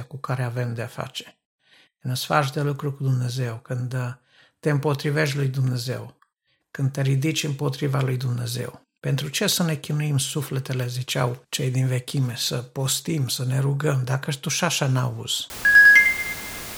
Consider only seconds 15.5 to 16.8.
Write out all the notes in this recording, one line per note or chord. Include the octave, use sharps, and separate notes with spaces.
G#6
G#6
G#6
C7
C7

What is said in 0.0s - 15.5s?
cu care avem de a face? Când îți faci de lucru cu Dumnezeu, când te împotrivești lui Dumnezeu, când te ridici împotriva lui Dumnezeu. Pentru ce să ne chinuim sufletele, ziceau cei din vechime, să postim, să ne rugăm, dacă tu și așa n-auzi.